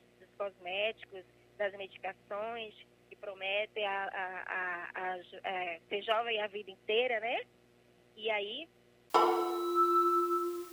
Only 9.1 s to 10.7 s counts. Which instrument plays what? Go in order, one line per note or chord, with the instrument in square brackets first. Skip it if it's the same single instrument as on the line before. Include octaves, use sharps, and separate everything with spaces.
[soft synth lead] F4 [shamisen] A4 F#5 B5 [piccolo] E6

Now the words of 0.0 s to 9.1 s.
dos cosméticos, das medicações, que prometem a, a, a, a é, ser jovem a vida inteira, né? E aí